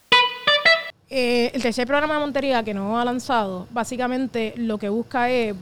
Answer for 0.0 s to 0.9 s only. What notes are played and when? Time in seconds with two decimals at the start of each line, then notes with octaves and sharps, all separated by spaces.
0.12 B4
0.48 D5
0.66 E5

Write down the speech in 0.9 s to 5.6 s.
eh, el tercer programa de Montería que no ha lanzado, básicamente lo que busca es